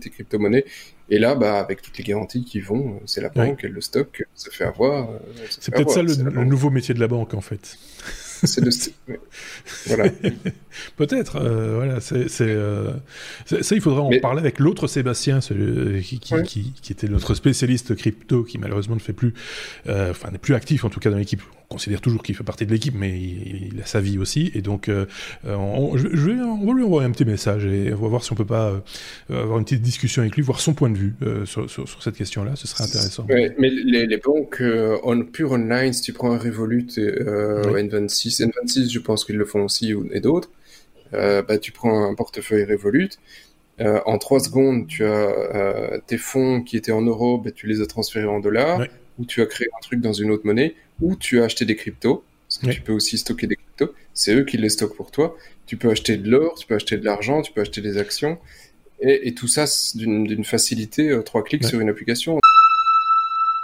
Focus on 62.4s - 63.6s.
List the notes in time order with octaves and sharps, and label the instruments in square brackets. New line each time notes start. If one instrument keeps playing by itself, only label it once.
[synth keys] E6